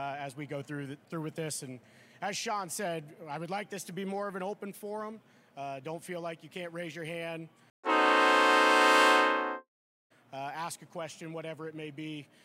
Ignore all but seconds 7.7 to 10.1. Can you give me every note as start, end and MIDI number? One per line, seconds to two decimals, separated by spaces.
7.87 9.56 59
7.87 9.56 61
7.87 9.56 63
7.87 9.56 66
7.87 9.56 69
7.87 9.56 72